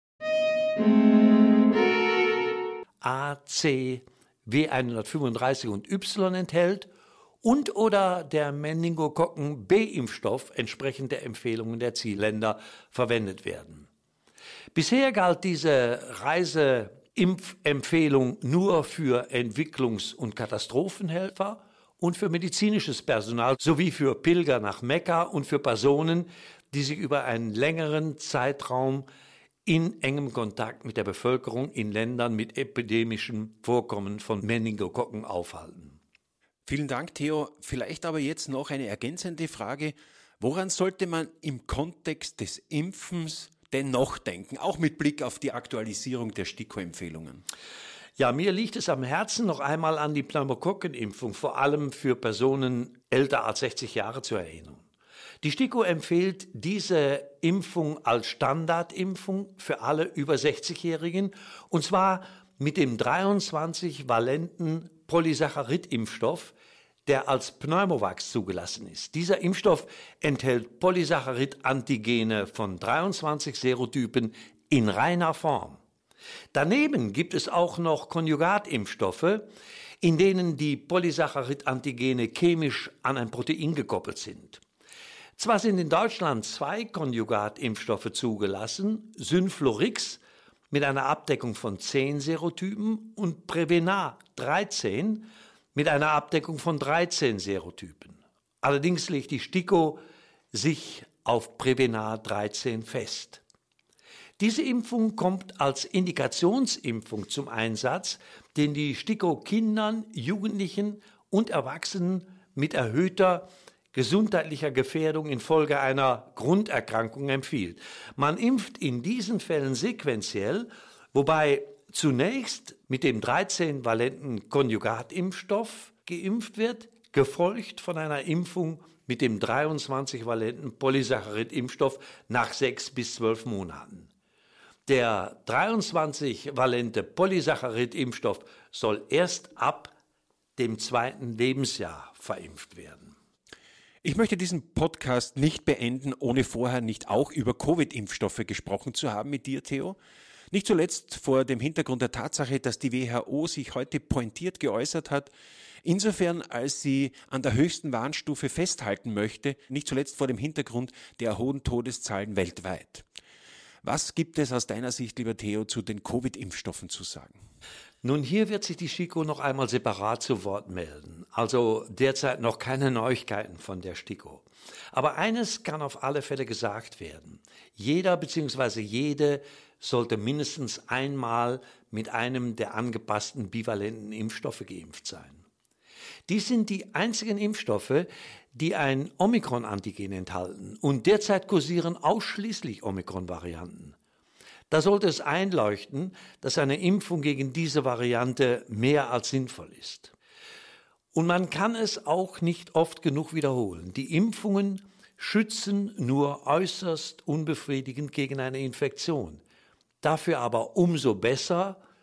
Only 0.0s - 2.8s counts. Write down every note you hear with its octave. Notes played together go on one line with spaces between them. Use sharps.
D#5
G#3 A3 C4
F#4 A4 A#4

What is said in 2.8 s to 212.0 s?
AC W135 und Y enthält und oder der Meningokokken B-Impfstoff entsprechend der Empfehlungen der Zielländer verwendet werden. Bisher galt diese Reiseimpfempfehlung nur für Entwicklungs- und Katastrophenhelfer und für medizinisches Personal sowie für Pilger nach Mekka und für Personen, die sich über einen längeren Zeitraum in engem Kontakt mit der Bevölkerung in Ländern mit epidemischem Vorkommen von Meningokokken aufhalten. Vielen Dank, Theo. Vielleicht aber jetzt noch eine ergänzende Frage. Woran sollte man im Kontext des Impfens denn noch denken, auch mit Blick auf die Aktualisierung der STIKO-Empfehlungen? Ja, mir liegt es am Herzen, noch einmal an die Pneumokokkenimpfung, vor allem für Personen älter als 60 Jahre zu erinnern. Die STIKO empfiehlt diese Impfung als Standardimpfung für alle über 60-Jährigen und zwar mit dem 23-valenten Polysaccharid-Impfstoff, der als Pneumovax zugelassen ist. Dieser Impfstoff enthält Polysaccharid-Antigene von 23 Serotypen in reiner Form. Daneben gibt es auch noch Konjugatimpfstoffe, in denen die Polysaccharid-Antigene chemisch an ein Protein gekoppelt sind. Zwar sind in Deutschland zwei Konjugatimpfstoffe zugelassen, Synflorix mit einer Abdeckung von 10 Serotypen und Prevenar 13 mit einer Abdeckung von 13 Serotypen. Allerdings legt die STIKO sich auf Prevenar 13 fest. Diese Impfung kommt als Indikationsimpfung zum Einsatz, den die STIKO Kindern, Jugendlichen und Erwachsenen mit erhöhter gesundheitlicher Gefährdung infolge einer Grunderkrankung empfiehlt. Man impft in diesen Fällen sequenziell, wobei zunächst mit dem 13-valenten Konjugatimpfstoff geimpft wird, gefolgt von einer Impfung mit dem 23-valenten Polysaccharid-Impfstoff nach sechs bis zwölf Monaten. Der 23-valente Polysaccharid-Impfstoff soll erst ab dem zweiten Lebensjahr verimpft werden. Ich möchte diesen Podcast nicht beenden, ohne vorher nicht auch über Covid-Impfstoffe gesprochen zu haben mit dir, Theo. Nicht zuletzt vor dem Hintergrund der Tatsache, dass die WHO sich heute pointiert geäußert hat, insofern als sie an der höchsten Warnstufe festhalten möchte, nicht zuletzt vor dem Hintergrund der hohen Todeszahlen weltweit. Was gibt es aus deiner Sicht, lieber Theo, zu den Covid-Impfstoffen zu sagen? Nun, hier wird sich die STIKO noch einmal separat zu Wort melden. Also derzeit noch keine Neuigkeiten von der STIKO. Aber eines kann auf alle Fälle gesagt werden. Jeder bzw. jede sollte mindestens einmal mit einem der angepassten bivalenten Impfstoffe geimpft sein. Dies sind die einzigen Impfstoffe, die ein Omikron-Antigen enthalten und derzeit kursieren ausschließlich Omikron-Varianten. Da sollte es einleuchten, dass eine Impfung gegen diese Variante mehr als sinnvoll ist. Und man kann es auch nicht oft genug wiederholen. Die Impfungen schützen nur äußerst unbefriedigend gegen eine Infektion, dafür aber umso besser